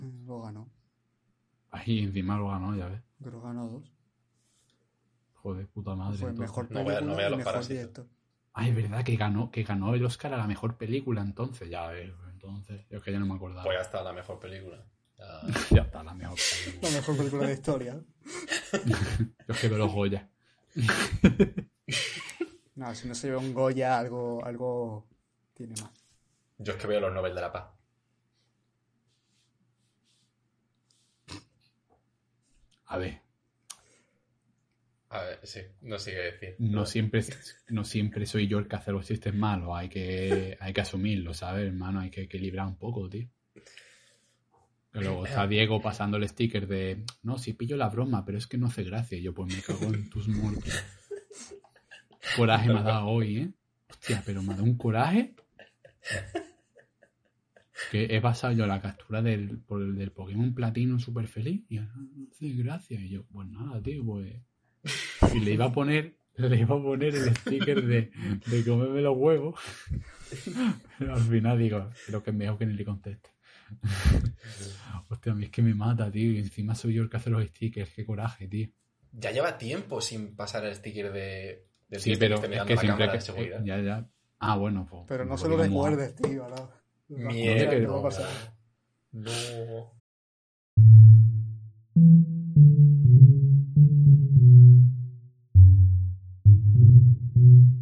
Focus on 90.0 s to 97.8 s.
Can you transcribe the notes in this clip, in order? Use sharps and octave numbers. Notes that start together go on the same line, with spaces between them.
A2
E3
D3
B2
C#3
D3
C#3
B2
F#2
G#2
B2
A2
B2
B2